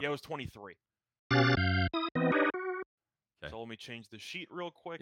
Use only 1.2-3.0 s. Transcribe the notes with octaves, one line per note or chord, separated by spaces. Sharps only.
B2 C#4 G4 F5 F#6 A6
F#2 F5 G6
E4 D#6
E3 B3 C4 D#5
D4 D#4 G4 B4 C#5 D#5
F#4